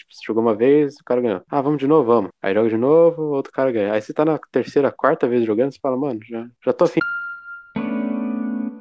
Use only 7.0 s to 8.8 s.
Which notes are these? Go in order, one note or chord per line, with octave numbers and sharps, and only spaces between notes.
F6
A3 B3 C#4 D4